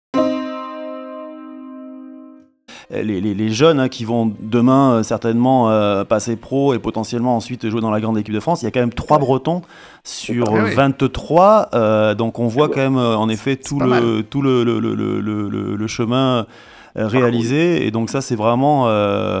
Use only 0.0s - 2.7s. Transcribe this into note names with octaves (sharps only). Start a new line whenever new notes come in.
C4 D#4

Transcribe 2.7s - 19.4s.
les, les- les jeunes hein, qui vont demain euh, certainement euh, passer pro et potentiellement ensuite jouer dans la grande équipe de France, il y a quand même trois Bretons sur pas mal. euh, 23, euh, donc on voit quand même en effet tout le, tout le, le, le, le, le- le chemin réalisé, et donc ça c'est vraiment,